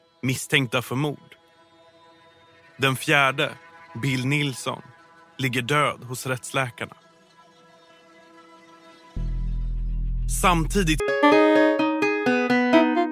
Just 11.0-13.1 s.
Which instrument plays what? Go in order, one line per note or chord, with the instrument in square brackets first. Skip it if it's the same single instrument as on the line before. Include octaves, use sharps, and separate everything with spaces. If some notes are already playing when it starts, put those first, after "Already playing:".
Already playing: [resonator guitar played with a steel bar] G#4
C#5
[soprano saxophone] D4
[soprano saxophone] D#4 [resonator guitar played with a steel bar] G#4
[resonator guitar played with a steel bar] C#5
D#4
G#4
B3
B3
[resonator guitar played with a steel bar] D#4 [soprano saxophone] E4
[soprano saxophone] F4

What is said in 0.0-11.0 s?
misstänkta för mord. Den fjärde, Bill Nilsson, ligger död hos rättsläkarna. Samtidigt